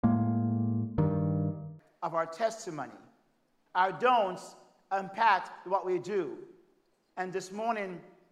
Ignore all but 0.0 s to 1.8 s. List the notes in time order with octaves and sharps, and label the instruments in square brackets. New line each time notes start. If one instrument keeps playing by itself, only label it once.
[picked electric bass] A2 G#3 A#3
G2 D#3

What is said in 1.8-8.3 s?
of our testimony. Our don'ts impact what we do. And this morning,